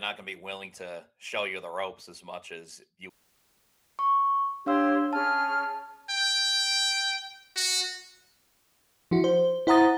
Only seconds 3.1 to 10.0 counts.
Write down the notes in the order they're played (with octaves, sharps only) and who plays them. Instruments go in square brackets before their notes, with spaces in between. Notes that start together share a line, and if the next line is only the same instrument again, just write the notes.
[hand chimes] C#6
[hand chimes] D4 F5 E6 [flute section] G4 C#5 C6
[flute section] C#4 G#4 F6 [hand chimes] A5
[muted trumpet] G5
F#4
[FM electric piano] F3 E4 F#4
C5
E4 C5 F#5 A#5 D#6 A6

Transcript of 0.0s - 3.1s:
not going to be willing to show you the ropes as much as you